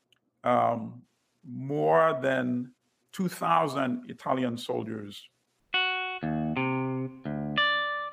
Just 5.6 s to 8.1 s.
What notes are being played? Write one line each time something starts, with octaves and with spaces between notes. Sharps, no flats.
F#4
D#2
C3
D2
D5